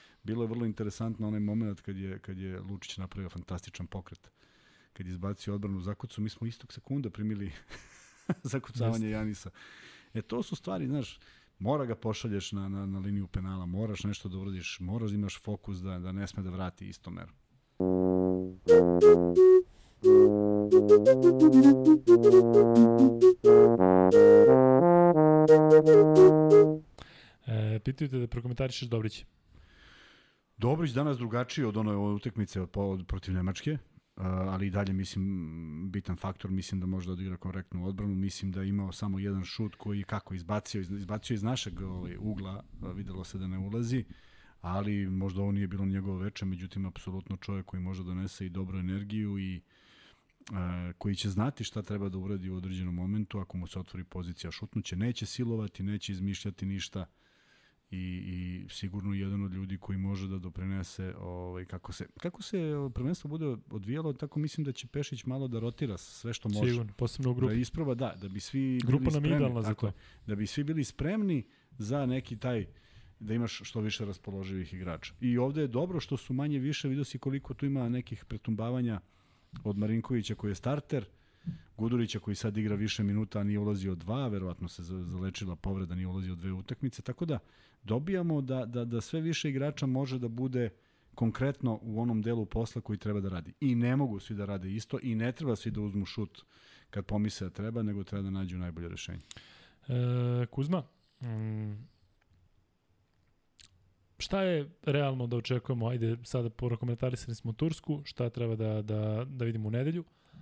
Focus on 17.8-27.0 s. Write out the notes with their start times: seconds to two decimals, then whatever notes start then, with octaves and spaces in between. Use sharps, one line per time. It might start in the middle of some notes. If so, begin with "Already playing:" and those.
Already playing: F#2
18.68 F2 A#4
19.02 F2 G#4
19.36 F#4
20.04 G#2 F#4
20.72 G#2 F#4
20.89 G#4
21.06 C3 C5
21.23 F4
21.40 D#4
21.52 C4
21.63 C#4
21.85 D#4
22.08 A#2 F4
22.23 G#4
22.31 F#4
22.54 G#4
22.76 A#3
22.99 C4
23.21 F#4
23.44 A#2 G#4
23.78 F#2
24.12 G#2 A#4
24.46 C3
24.80 F3
25.14 D#3
25.48 D#3 A#4
25.71 A#4
25.82 D#3 A#4
25.94 G#4
26.16 F#4
26.51 G#4